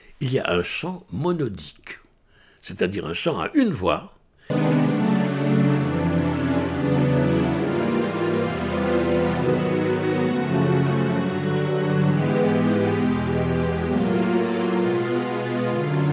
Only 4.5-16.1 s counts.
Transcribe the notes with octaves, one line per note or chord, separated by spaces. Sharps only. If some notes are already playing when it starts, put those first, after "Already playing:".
Already playing: C3 D#3 G#3 B3 D4
C#3 F#3 A3
F2 C3 E3 D4
C#4
E2 C#3 F#3 B3 D4
E4
G#2 E3 G3 A#3 F4
E2 C3 E3 G3 B3
G#2 D#3 F#3 B3 F#4
F#2 C#3 F3 A3 F#4
G2 D3 F#3
G#2 E3 G#3 B3 G4
E2 B2 G#3
A2 F#3 A#3 F4
B2 G#3 B3
F#2 D3 F#3 F4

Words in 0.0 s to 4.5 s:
il y a un chant monodique, c'est-à-dire un chant à une voix